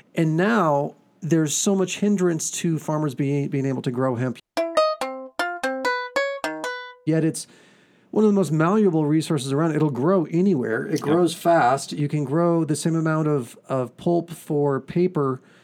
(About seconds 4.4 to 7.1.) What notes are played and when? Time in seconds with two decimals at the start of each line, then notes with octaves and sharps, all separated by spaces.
4.57 E4
4.77 D#5
5.01 C4
5.39 F4
5.63 C4
5.85 B4
6.16 C#5
6.44 D#3
6.64 B4